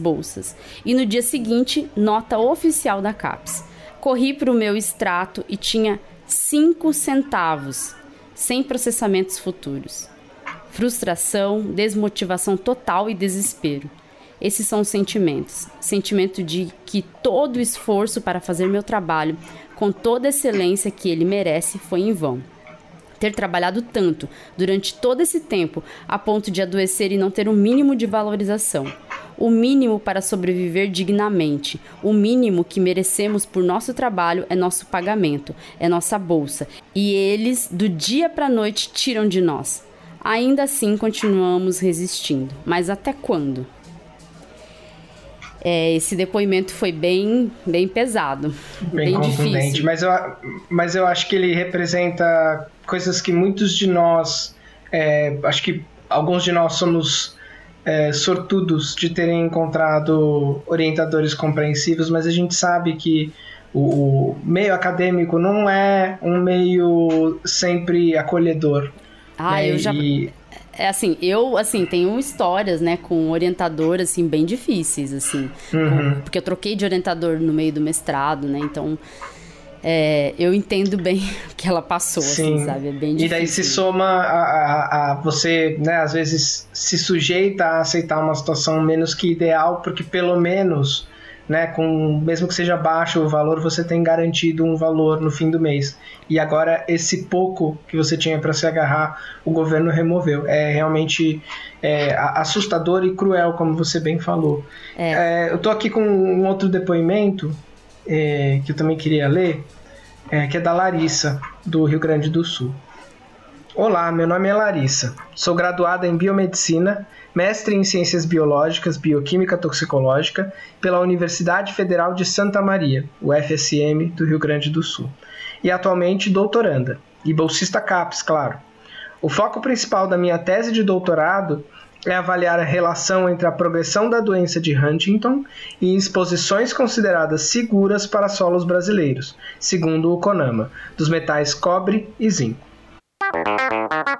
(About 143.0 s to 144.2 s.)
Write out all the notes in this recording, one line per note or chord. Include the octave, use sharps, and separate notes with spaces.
G4
E2
G#2
C4
A2
D#3
C#4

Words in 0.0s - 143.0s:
bolsas. E no dia seguinte, nota oficial da CAPES. Corri para o meu extrato e tinha 5 centavos, sem processamentos futuros. Frustração, desmotivação total e desespero. Esses são os sentimentos. Sentimento de que todo esforço para fazer meu trabalho com toda a excelência que ele merece foi em vão. Ter trabalhado tanto durante todo esse tempo a ponto de adoecer e não ter o um mínimo de valorização o mínimo para sobreviver dignamente. O mínimo que merecemos por nosso trabalho é nosso pagamento, é nossa bolsa. E eles, do dia para a noite, tiram de nós. Ainda assim, continuamos resistindo. Mas até quando? é, esse depoimento foi bem, bem pesado, bem, bem difícil. Mas eu, mas eu acho que ele representa coisas que muitos de nós, é, acho que alguns de nós somos é, sortudos de terem encontrado orientadores compreensivos, mas a gente sabe que o, o meio acadêmico não é um meio sempre acolhedor. Ah, né? eu já. E, é assim, eu assim tenho histórias, né, com orientador assim bem difíceis, assim, uhum. com, porque eu troquei de orientador no meio do mestrado, né? Então é, eu entendo bem o que ela passou, assim, Sim. Assim, sabe? É bem difícil. E daí se soma a, a, a, você, né, às vezes se sujeita a aceitar uma situação menos que ideal, porque pelo menos né, com mesmo que seja baixo o valor, você tem garantido um valor no fim do mês. E agora esse pouco que você tinha para se agarrar, o governo removeu. É realmente é, assustador e cruel, como você bem falou. É. É, eu estou aqui com um outro depoimento é, que eu também queria ler, é, que é da Larissa, do Rio Grande do Sul. Olá, meu nome é Larissa. Sou graduada em biomedicina mestre em Ciências Biológicas, Bioquímica Toxicológica, pela Universidade Federal de Santa Maria, UFSM, do Rio Grande do Sul, e atualmente doutoranda, e bolsista CAPES, claro. O foco principal da minha tese de doutorado é avaliar a relação entre a progressão da doença de Huntington e exposições consideradas seguras para solos brasileiros, segundo o CONAMA, dos metais cobre e zinco